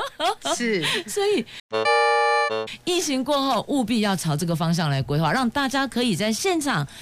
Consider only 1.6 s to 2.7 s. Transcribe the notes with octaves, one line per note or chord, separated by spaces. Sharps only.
A2
A#4 D5 G#5
A2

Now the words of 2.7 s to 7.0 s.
疫情过后务必要朝这个方向来规划，让大家可以在现场